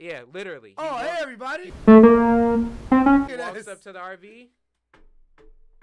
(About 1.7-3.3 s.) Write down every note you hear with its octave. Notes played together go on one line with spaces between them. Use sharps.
A3
A#3
C4
C#4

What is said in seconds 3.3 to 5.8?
he walks is- up to the RV.